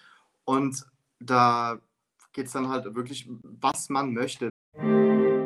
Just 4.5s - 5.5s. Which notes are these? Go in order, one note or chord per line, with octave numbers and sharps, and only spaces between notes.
D#3 A3 C4 G4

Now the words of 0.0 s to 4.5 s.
Und da geht es dann halt wirklich, was man möchte.